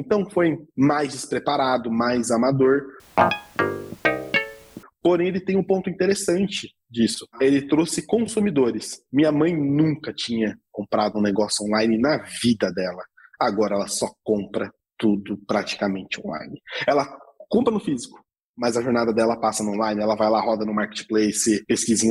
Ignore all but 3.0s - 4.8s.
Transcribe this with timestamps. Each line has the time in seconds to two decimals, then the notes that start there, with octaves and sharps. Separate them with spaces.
3.18 F#2 A#2 F3
3.31 G#5
3.59 G1 A#3
4.05 C2 D#4 G4
4.34 A4 C#5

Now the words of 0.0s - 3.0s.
Então foi mais despreparado, mais amador.